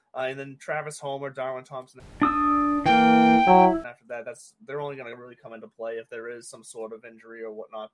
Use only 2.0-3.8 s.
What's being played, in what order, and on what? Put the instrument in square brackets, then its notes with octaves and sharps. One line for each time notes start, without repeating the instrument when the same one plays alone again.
[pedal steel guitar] D4 D#6 E6
[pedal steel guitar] E3 A#3 [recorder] G5
[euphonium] F#3 [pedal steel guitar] E4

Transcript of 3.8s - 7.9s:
After that, that's they're only going to really come into play if there is some sort of injury or whatnot.